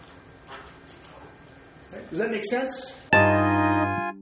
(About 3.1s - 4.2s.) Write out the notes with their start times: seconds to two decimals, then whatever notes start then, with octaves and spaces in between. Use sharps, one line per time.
3.13 G2 D#4 F4 D#5 G#5 A5